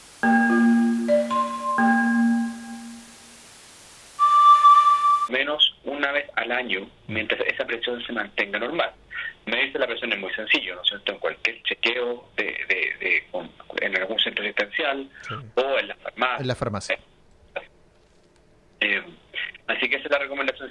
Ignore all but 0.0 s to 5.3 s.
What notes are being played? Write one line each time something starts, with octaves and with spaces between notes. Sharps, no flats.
A#3
F4
D5
C6
A#3
D6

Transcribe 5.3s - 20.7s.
menos una vez al año mientras esa presión se mantenga normal. Medirse la presión es muy sencillo, ¿no es cierto? En cualquier chequeo de, de, en algún centro asistencial o en la farmacia. En la farmacia. Eh, así que esa es la recomendación